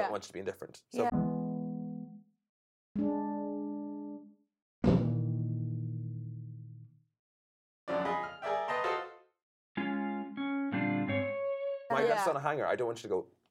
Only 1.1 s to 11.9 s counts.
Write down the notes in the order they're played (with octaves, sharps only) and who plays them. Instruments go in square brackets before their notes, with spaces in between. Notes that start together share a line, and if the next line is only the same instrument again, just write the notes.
[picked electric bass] E3 G#3 B3
[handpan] G#3 D4
[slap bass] A#2 D#3 E3 A#3
[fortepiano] G#1 F#2 F3 D4 D5
F4 G#4 D#5 B5
F6
G#4 A#4 D5 E5 G5
B4 D#5 G5 A5 A#5 C6
F4 F#4 A4 C5 D#5 F5
[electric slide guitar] G#3 C#4 F4
C#4
A#2 D3 G3 C4 D4 F4
G#2 C4 C#5
C#5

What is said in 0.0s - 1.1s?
don't want you to be indifferent. So Yeah.